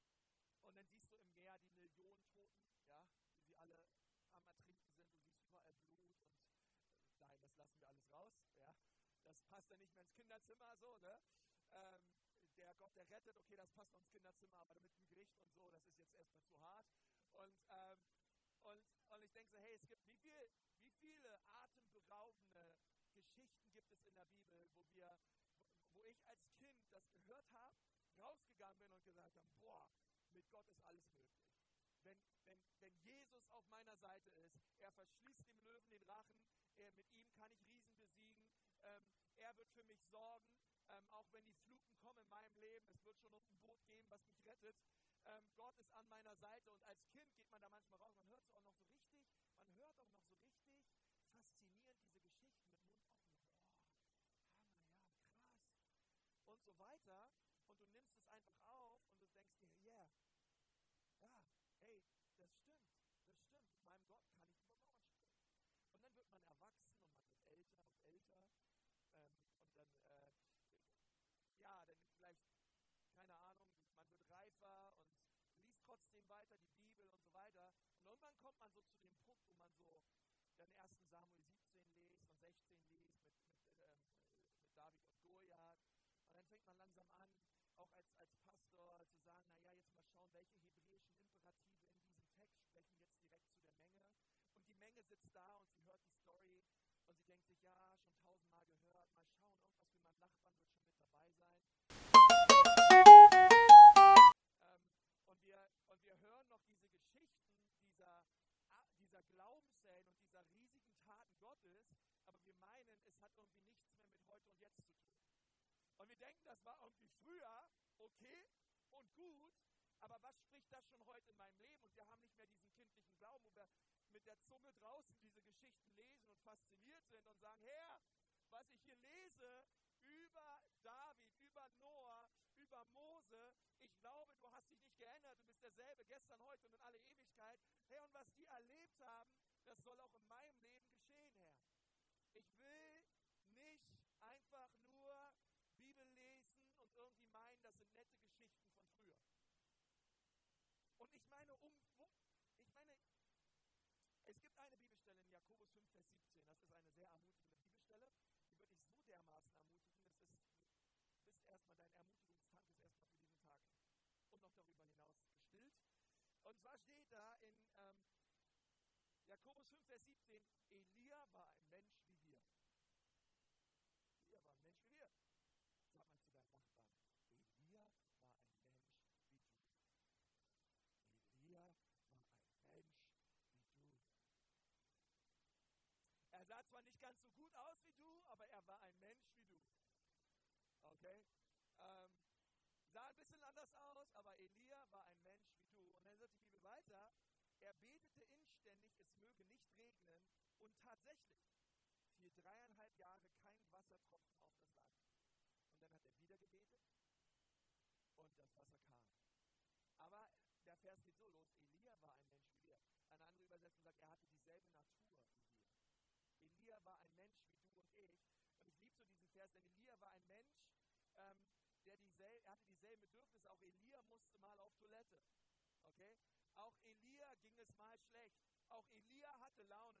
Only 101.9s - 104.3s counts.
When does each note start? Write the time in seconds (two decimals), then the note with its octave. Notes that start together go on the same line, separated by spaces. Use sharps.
102.14 C6
102.30 F5
102.49 C#5
102.65 F5
102.77 F5
102.90 F#4
103.06 G#4
103.32 F#4
103.50 A#4
103.69 G#5
103.96 G4
104.16 B5